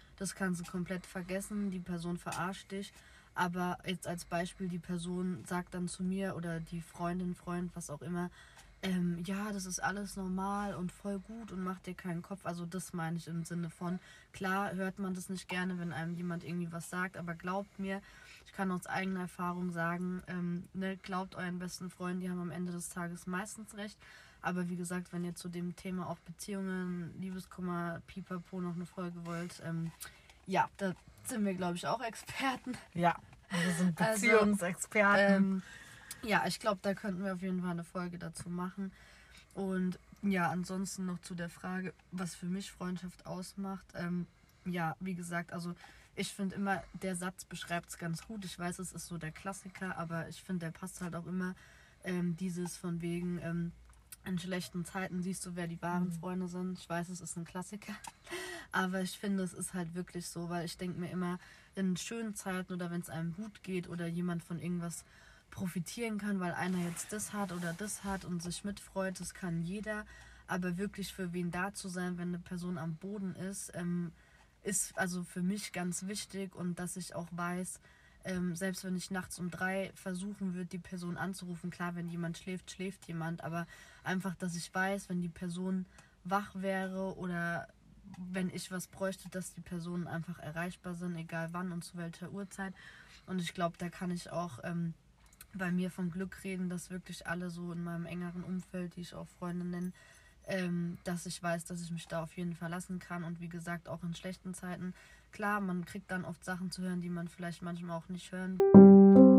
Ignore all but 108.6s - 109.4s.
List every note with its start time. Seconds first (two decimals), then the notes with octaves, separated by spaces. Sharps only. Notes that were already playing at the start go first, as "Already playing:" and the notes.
Already playing: G4
108.74 G3
109.15 C4